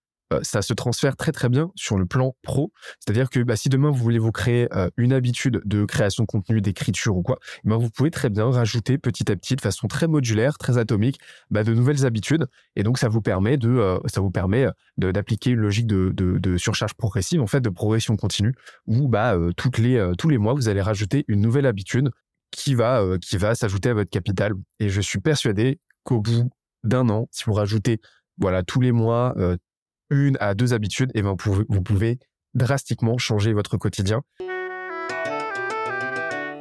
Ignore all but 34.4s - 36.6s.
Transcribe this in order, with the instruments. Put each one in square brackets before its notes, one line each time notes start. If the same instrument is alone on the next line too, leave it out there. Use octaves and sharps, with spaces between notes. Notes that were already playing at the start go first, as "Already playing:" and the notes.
Already playing: [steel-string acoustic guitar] F#3
[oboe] F#4
F#4
E4
[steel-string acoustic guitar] E3 [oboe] F#4
[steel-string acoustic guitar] D3
[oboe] A4
[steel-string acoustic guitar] A2
[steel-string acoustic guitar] B2 [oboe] G4
[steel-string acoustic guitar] A2 [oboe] A4
[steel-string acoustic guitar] B2 [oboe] G4
[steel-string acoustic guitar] C3
[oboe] G4
[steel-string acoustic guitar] E3
[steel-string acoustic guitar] D3 [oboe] F#4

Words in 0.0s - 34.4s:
euh, ça se transfère très très bien sur le plan pro. C'est-à-dire que bah, si demain vous voulez vous créer euh, une habitude de création de contenu, d'écriture ou quoi, eh ben vous pouvez très bien rajouter petit à petit, de façon très modulaire, très atomique, bah, de nouvelles habitudes. Et donc ça vous permet de, euh, ça vous permet d'appliquer une logique de, de, de, surcharge progressive, en fait, de progression continue, où bah toutes les tous les mois vous allez rajouter une nouvelle habitude qui va qui va s'ajouter à votre capital. Et je suis persuadé qu'au bout d'un an, si vous rajoutez voilà tous les mois une à deux habitudes, et ben vous pouvez, drastiquement changer votre quotidien,